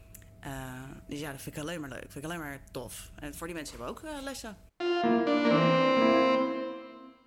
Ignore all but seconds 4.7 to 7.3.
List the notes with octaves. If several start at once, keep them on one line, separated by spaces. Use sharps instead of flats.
F4
A#3 E4
D4
A#3
E3 C4
A#3 E4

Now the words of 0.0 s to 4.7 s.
Eh, dus ja, dat vind ik alleen maar leuk. Dat vind ik alleen maar tof. En voor die mensen hebben we ook eh, lessen.